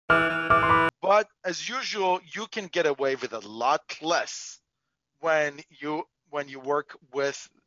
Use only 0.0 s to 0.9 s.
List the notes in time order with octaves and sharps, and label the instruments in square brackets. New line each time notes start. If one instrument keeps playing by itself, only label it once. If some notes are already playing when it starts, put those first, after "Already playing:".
[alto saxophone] E3 [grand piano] D6 F6
[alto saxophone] E3
[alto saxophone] E3 [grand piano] D6 F6
[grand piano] C6
B5 D6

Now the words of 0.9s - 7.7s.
But as usual, you can get away with a lot less when you when you work with